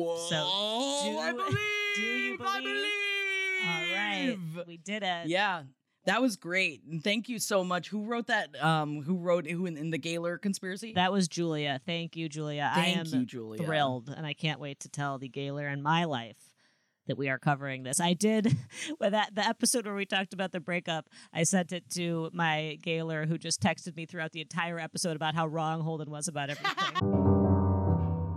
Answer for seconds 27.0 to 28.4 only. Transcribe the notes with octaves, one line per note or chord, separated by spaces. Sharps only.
G2
F#2
G2
F#2
E2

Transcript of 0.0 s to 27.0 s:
Whoa, So I do- believe. do you I believe. right, we did it. Yeah. That was great. And thank you so much. Who wrote that? Um, who wrote who in, in the Gaylor conspiracy? That was Julia. Thank you, Julia. Thank I am you, Julia. thrilled, and I can't wait to tell the Gaylor in my life that we are covering this. I did with that the episode where we talked about the breakup. I sent it to my Gaylor, who just texted me throughout the entire episode about how wrong Holden was about everything.